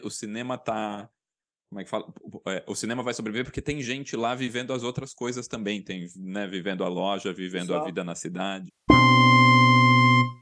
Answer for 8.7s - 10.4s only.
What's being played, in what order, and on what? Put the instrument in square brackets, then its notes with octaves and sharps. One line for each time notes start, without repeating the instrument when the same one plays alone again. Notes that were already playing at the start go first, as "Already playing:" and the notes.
[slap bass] B2 C4 D4 [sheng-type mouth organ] C6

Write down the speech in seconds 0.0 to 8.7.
o cinema tá como é que fala? É, o cinema vai sobreviver porque tem gente lá vivendo as outras coisas também, tem, né, vivendo a loja, vivendo Exato. a vida na cidade.